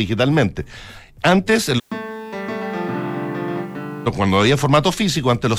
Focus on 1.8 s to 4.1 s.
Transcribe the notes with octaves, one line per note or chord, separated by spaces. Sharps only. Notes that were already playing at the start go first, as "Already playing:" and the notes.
A3
G3
A3
G3
F3
C3
D3
D3
F3
F3
G3
D3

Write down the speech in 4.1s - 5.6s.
cuando había formato físico, ante los